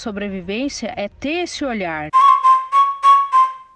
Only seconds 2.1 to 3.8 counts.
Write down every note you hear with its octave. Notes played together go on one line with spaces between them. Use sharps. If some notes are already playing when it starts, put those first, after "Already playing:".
C6
C#6
C6
C6
C#6
C#6
C6